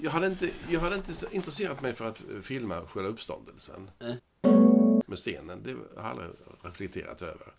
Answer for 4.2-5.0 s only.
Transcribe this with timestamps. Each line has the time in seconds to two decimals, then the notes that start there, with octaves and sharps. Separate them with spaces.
4.44 G3 A3 B3 C#5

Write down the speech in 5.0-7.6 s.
med stenen. Det har jag aldrig reflekterat över.